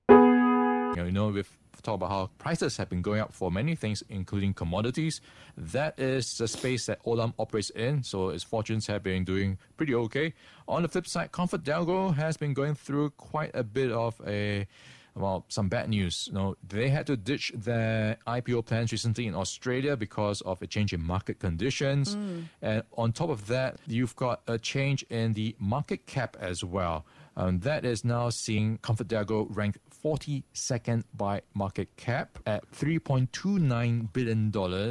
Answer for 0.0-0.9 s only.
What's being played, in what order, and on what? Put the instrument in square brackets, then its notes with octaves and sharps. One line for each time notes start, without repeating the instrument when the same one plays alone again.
[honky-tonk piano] B3 G#4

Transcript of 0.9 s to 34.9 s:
You know, with talk about how prices have been going up for many things, including commodities. That is the space that Olam operates in, so its fortunes have been doing pretty okay. On the flip side, ComfortDelGro has been going through quite a bit of a well, some bad news. You know, they had to ditch their IPO plans recently in Australia because of a change in market conditions. Mm. And on top of that, you've got a change in the market cap as well. Um, that is now seeing ComfortDelGro ranked 42nd by market cap at $3.29 billion